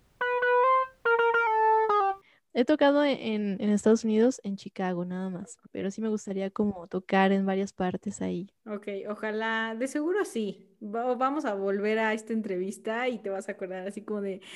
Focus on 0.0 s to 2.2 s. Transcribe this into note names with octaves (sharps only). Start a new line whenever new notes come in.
B4
B4
C5
A#4
A#4
A#4
A4
G#4
G4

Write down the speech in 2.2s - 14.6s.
He tocado en, en, Estados Unidos, en Chicago nada más, pero sí me gustaría como tocar en varias partes ahí. Ok, ojalá, de seguro sí. vamos a volver a esta entrevista y te vas a acordar así como de,